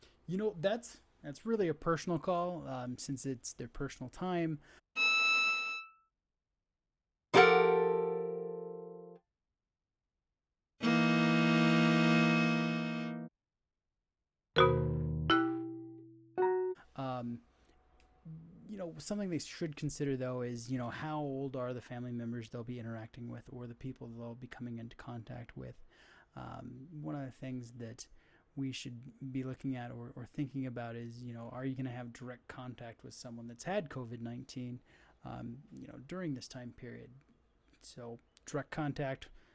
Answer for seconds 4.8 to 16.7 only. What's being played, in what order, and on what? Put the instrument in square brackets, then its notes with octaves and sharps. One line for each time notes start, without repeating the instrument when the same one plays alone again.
[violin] E6
[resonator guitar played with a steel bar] F3 D#4 G4 A4 A#4 F#5
[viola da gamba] E3 A#3 D#4
[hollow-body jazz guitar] D#2 C5 B5 [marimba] B2 F#4 A#4
[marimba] E4 F#6 [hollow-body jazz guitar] G4
[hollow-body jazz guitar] F#4 A#5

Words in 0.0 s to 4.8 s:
You know, that's that's really a personal call um, since it's their personal time.